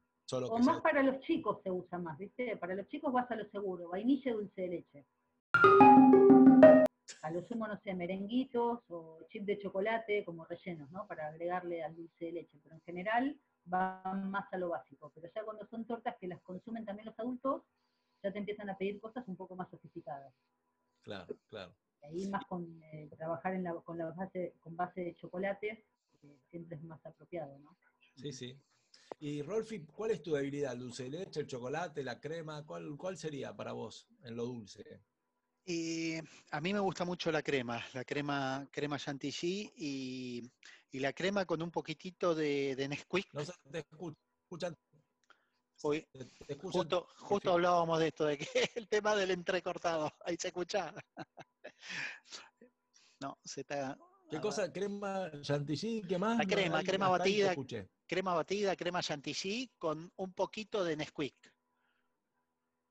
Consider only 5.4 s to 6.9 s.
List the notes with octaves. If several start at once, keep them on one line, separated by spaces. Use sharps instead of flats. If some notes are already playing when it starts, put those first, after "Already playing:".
F6
G4 D#6
C4 G#5
C4
G4
C4
C4
C4 D#5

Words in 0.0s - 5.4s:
Solo o que más sea- para los chicos se usa más, ¿viste? Para los chicos vas a lo seguro, vainilla y dulce de leche.